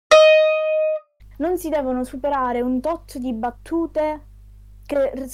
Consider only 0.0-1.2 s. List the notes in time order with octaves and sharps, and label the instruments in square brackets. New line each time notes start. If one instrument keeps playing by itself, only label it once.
[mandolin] D#5